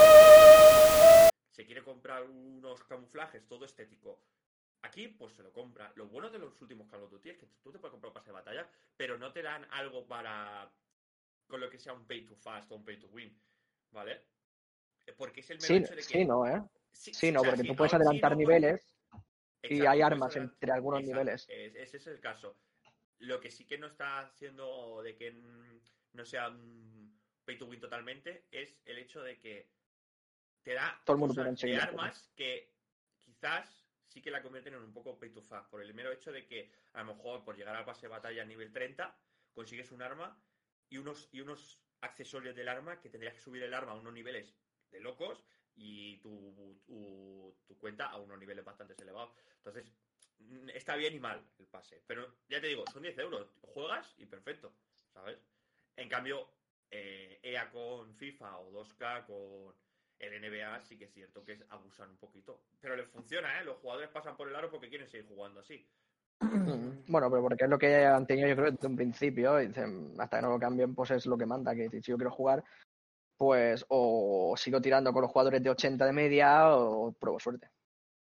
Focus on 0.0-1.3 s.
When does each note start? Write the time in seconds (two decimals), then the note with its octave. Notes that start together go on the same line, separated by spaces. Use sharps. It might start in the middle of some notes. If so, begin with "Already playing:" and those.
Already playing: D#5
0.99 E5